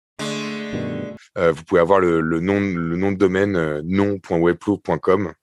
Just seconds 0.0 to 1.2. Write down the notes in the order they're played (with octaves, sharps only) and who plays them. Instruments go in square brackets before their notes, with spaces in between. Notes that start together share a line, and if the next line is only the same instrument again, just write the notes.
[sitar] D3 G#3 [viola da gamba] A3
[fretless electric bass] G2 B2 D#3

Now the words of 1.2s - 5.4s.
Vous pouvez avoir le, nom, de domaine nom.webflow.com